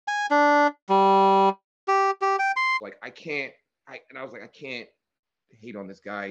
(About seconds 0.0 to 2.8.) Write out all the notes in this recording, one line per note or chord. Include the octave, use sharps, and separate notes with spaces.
G#5
D4
G3
G4
G4
G5
C6